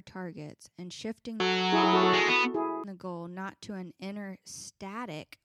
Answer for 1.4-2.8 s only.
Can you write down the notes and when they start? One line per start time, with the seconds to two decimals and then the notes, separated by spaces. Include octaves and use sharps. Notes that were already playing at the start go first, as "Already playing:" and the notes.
Already playing: F#3 F#4 A4
1.72 E4 G#4
1.83 E4 G#4
1.93 F#4 A4
2.03 F#4 A4
2.13 G#3
2.28 B3
2.54 E4 G#4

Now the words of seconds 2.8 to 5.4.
the goal not to an inner static